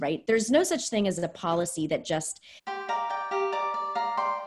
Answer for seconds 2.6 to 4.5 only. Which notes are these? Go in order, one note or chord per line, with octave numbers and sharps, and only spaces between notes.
G4 G5 C6
D5 F5 A#5
D5 G5
G4 F5 A#5
D5 A#5 D6
D5
D5 F5 A#5
D5 G5 C6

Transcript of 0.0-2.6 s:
right? There's no such thing as a policy that just